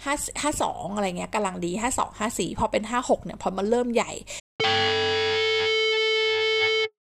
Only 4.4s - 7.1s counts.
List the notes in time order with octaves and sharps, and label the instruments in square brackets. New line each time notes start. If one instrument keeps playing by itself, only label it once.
[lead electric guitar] A4 G5